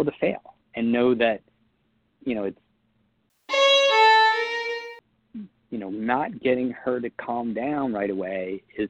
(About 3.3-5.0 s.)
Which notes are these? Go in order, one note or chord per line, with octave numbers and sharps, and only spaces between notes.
C#5
A4
A#4